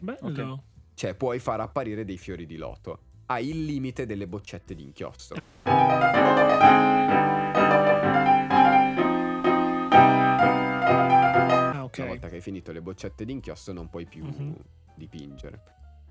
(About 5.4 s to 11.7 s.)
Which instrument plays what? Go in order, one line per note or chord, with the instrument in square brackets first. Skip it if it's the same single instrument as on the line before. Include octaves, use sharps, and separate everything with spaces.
[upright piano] C3 D#3 B3 G#5
G5
D#5
F5
D3 G#3 C4 D#4 D5
C5
D5
D#5
D3 G#3 C4 D#4 G5
D3 G3 B3 D#4
D3 G3 B3 D#4 D#5
D5
D5
D3 G3 C4
F5
G5
D3 G3 C4 G#5
G5
F5
G5
F3 C4 D#4
F3 C4 D#4
C3 G3 B3 D#4 G5
C3 G3 B3 D#4 F5
F5
C3 F3 B3 D#5
F5
G5
F5
C3 F3 B3 F5
D#5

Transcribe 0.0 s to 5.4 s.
Bello. ok. Cioè, puoi far apparire dei fiori di loto. Hai il limite delle boccette di inchiostro.